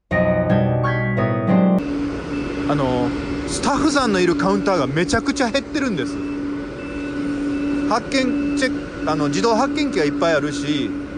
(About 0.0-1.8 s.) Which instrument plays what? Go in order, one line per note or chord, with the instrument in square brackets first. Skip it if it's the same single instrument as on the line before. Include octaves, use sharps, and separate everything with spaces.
[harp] B1 F2 D#4 D#5 A#6 D7
B2 G3 B3 D4 G6 G#6
C#6 F6 G6 G#6 B6
A2 B3 E4 A#4 C#5 D#6
F#3 G#3 C4 D4 G4 C5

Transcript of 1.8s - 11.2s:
あのスタッフさんのいるカウンターがめちゃくちゃ減ってるんです。発見チェックあの自動発見機がいっぱいあるし